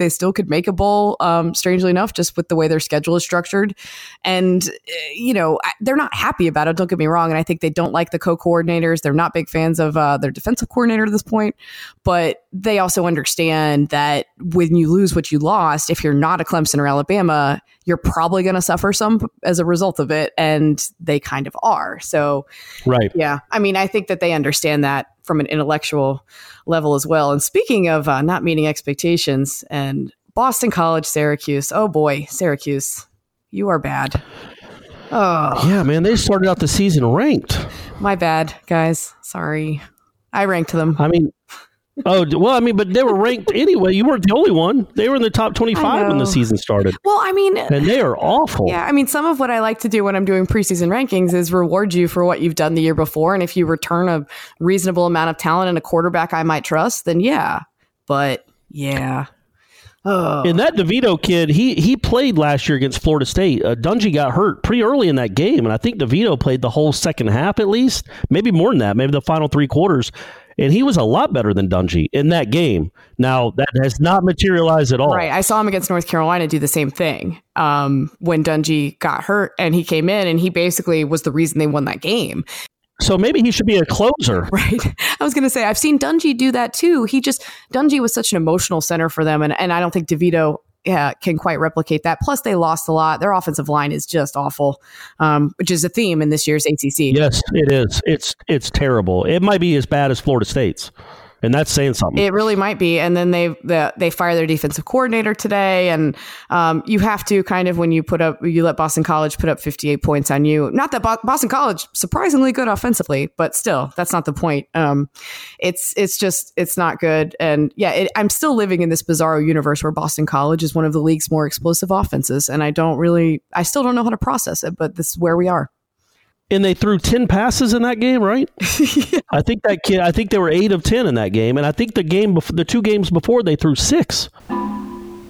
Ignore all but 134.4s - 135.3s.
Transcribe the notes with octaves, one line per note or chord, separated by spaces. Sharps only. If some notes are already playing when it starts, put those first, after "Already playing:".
G#3 B3 C#4 F4 B5 C6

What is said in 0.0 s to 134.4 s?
They still could make a bowl. Um, strangely enough, just with the way their schedule is structured, and uh, you know they're not happy about it. Don't get me wrong, and I think they don't like the co-coordinators. They're not big fans of uh, their defensive coordinator at this point but they also understand that when you lose what you lost, if you're not a Clemson or Alabama, you're probably going to suffer some as a result of it. And they kind of are. So, right. Yeah. I mean, I think that they understand that from an intellectual level as well. And speaking of uh, not meeting expectations and Boston College, Syracuse, oh boy, Syracuse, you are bad. Oh. Yeah, man, they started out the season ranked. My bad, guys. Sorry. I ranked them. I mean, Oh well, I mean, but they were ranked anyway. You weren't the only one. They were in the top twenty-five when the season started. Well, I mean, and they are awful. Yeah, I mean, some of what I like to do when I'm doing preseason rankings is reward you for what you've done the year before, and if you return a reasonable amount of talent and a quarterback I might trust, then yeah. But yeah. Oh. And that DeVito kid, he he played last year against Florida State. Uh, Dungey got hurt pretty early in that game, and I think DeVito played the whole second half at least, maybe more than that, maybe the final three quarters and he was a lot better than Dungey in that game. Now that has not materialized at all. Right, I saw him against North Carolina do the same thing um, when Dungey got hurt, and he came in, and he basically was the reason they won that game. So maybe he should be a closer. Right. I was going to say, I've seen Dungey do that too. He just, Dungey was such an emotional center for them. And, and I don't think DeVito yeah, can quite replicate that. Plus, they lost a lot. Their offensive line is just awful, um, which is a theme in this year's ACC. Yes, it is. It's it's terrible. It might be as bad as Florida State's and that's saying something. It really might be. And then they the, they fire their defensive coordinator today, and um, you have to kind of when you put up you let Boston College put up 58 points on you. Not that Bo- Boston College surprisingly good offensively, but still that's not the point. Um, it's it's just it's not good. And yeah, it, I'm still living in this bizarro universe where Boston College is one of the league's more explosive offenses, and I don't really I still don't know how to process it, but this is where we are and they threw 10 passes in that game, right? yeah. I think that kid, I think they were eight of 10 in that game. And I think the game, before, the two games before, they threw six.